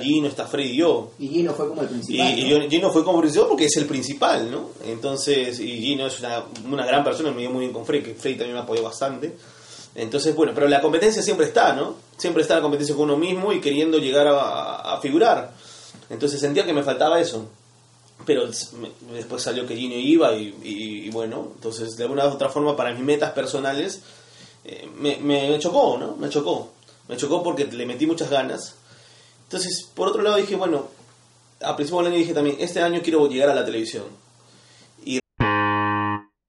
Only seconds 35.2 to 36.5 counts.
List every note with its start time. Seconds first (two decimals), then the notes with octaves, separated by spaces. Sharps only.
35.40 G#2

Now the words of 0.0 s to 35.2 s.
Gino, está Freddy y yo. Y Gino fue como el principal. y Gino fue como principal porque es el principal, ¿no? Entonces, y Gino es una, una gran persona, me dio muy bien con Freddy, que Freddy también me apoyó bastante. Entonces, bueno, pero la competencia siempre está, ¿no? Siempre está la competencia con uno mismo y queriendo llegar a, a figurar. Entonces sentía que me faltaba eso. Pero después salió que Gino iba y, y- y bueno, entonces de alguna u otra forma para mis metas personales eh, me, me chocó, ¿no? Me chocó. Me chocó porque le metí muchas ganas. Entonces, por otro lado dije, bueno, a principio del año dije también, este año quiero llegar a la televisión. Y